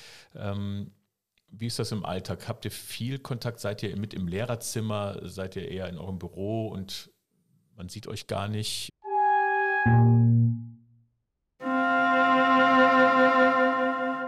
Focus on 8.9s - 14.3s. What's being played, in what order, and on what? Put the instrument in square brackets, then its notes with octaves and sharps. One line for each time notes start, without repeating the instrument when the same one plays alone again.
[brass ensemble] G4 G#5
[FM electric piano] A#2
[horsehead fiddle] C4 F5